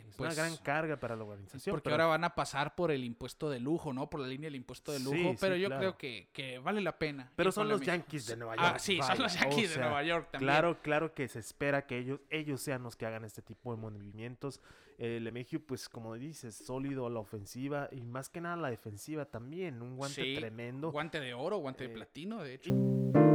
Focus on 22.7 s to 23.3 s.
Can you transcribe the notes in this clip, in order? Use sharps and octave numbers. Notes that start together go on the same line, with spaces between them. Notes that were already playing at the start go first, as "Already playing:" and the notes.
Already playing: C3 G3
D#3 A3 D4 F4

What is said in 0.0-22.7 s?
Es pues, una gran carga para la organización. Porque pero- ahora van a pasar por el impuesto de lujo, ¿no? Por la línea del impuesto de lujo. Sí, sí, pero yo claro. creo que, que vale la pena. Pero son los. Yankees de Nueva Ah, York. sí, son los Yankees o de Nueva York también. Claro, claro que se espera que ellos, ellos sean los que hagan este tipo de movimientos. El LeMahieu, pues como dices, sólido a la ofensiva y más que nada a la defensiva también. Un guante Sí, tremendo. Guante de oro, guante de Eh, platino, de hecho.